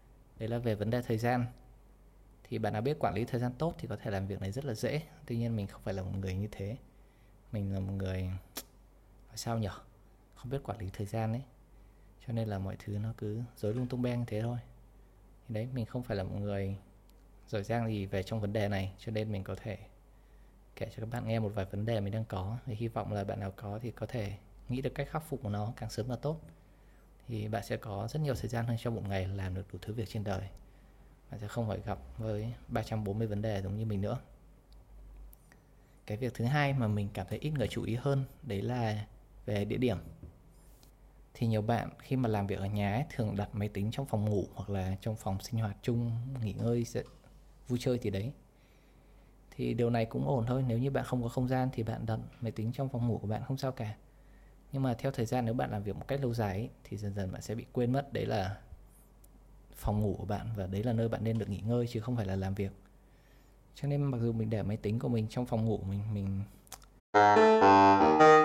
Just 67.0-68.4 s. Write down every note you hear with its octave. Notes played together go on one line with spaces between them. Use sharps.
G#2
A3
G2
D#2
D#3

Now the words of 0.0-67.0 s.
đấy là về vấn đề thời gian. Thì bạn nào biết quản lý thời gian tốt thì có thể làm việc này rất là dễ. Tuy nhiên mình không phải là một người như thế. Mình là một người sao nhở? Không biết quản lý thời gian đấy. cho nên là mọi thứ nó cứ rối lung tung beng thế thôi. Thì đấy, mình không phải là một người giỏi giang gì về trong vấn đề này. Cho nên mình có thể kể cho các bạn nghe một vài vấn đề mình đang có. Thì hy vọng là bạn nào có thì có thể nghĩ được cách khắc phục của nó càng sớm càng tốt thì bạn sẽ có rất nhiều thời gian hơn trong một ngày làm được đủ thứ việc trên đời. Bạn sẽ không phải gặp với 340 vấn đề giống như mình nữa. Cái việc thứ hai mà mình cảm thấy ít người chú ý hơn đấy là về địa điểm. Thì nhiều bạn khi mà làm việc ở nhà ấy, thường đặt máy tính trong phòng ngủ hoặc là trong phòng sinh hoạt chung nghỉ ngơi vui chơi thì đấy. Thì điều này cũng ổn thôi nếu như bạn không có không gian thì bạn đặt máy tính trong phòng ngủ của bạn không sao cả nhưng mà theo thời gian nếu bạn làm việc một cách lâu dài ấy, thì dần dần bạn sẽ bị quên mất đấy là phòng ngủ của bạn và đấy là nơi bạn nên được nghỉ ngơi chứ không phải là làm việc. Cho nên mặc dù mình để máy tính của mình trong phòng ngủ mình mình